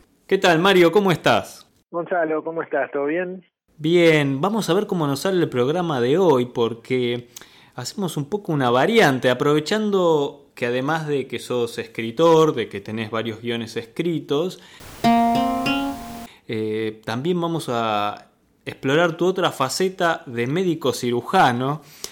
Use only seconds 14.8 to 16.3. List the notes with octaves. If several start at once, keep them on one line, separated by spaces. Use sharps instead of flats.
A#3
C4
C#4